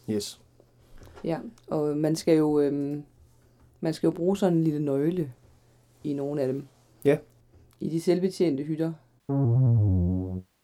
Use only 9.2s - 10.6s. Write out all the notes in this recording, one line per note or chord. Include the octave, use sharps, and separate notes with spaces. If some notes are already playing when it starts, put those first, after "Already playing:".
C#3
A#2
C3
A#2
G#2
F#2
F2
F#2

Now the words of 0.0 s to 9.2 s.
Yes. Ja, og man skal jo, øhm, man skal jo bruge sådan en lille nøgle i nogle af dem. Ja. I de selvbetjente hytter